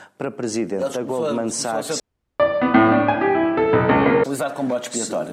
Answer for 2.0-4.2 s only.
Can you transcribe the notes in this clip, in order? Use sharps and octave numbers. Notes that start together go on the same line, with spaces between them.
D5
B3
A2
D4
G#5
G4
E4
A4
B1
C#2
A#3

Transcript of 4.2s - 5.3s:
Começou a ser utilizado como bote expiatório.